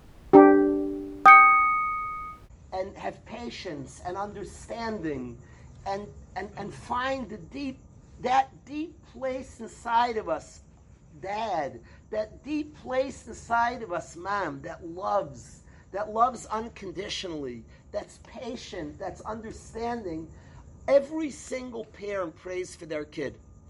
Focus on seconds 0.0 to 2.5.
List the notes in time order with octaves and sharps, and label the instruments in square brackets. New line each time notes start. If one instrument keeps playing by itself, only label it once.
[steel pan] D4 G4
[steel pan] G5 [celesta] D#6 C#7